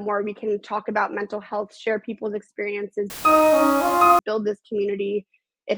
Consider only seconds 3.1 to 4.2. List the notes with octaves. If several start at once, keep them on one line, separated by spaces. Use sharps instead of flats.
D#4 D#6
C#4
F4
D#6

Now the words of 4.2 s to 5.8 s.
build this community, it